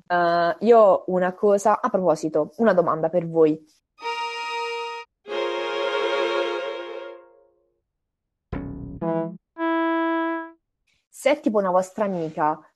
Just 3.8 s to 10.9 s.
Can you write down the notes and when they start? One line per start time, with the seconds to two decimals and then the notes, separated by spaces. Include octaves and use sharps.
4.00 A#4 D#6
5.28 F4 G#4 A#4 C5 C#5
8.52 D#1 B1 C#4
9.01 E3 F3 G#3
9.59 E4